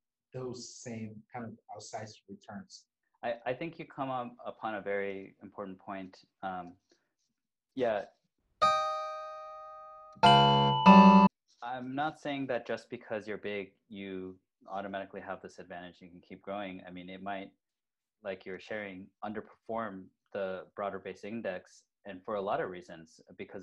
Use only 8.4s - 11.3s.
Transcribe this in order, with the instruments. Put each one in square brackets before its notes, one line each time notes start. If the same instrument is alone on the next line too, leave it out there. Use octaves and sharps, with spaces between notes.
[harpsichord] D#5 G5
[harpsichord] C#2 F5 G5 [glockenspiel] A5 B5 F#7
[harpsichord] F#2 G3 [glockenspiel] A5 B5 E7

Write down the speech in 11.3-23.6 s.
I'm not saying that just because you're big, you automatically have this advantage and can keep growing. I mean, it might, like you're sharing, underperform the broader base index, and for a lot of reasons, because